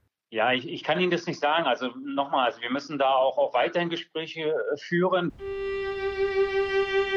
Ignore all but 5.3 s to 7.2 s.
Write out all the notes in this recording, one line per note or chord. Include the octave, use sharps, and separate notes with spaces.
G4